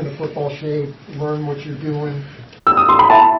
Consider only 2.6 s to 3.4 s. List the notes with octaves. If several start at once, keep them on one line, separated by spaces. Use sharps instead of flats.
E6
D#6
C6
B5
E4 A5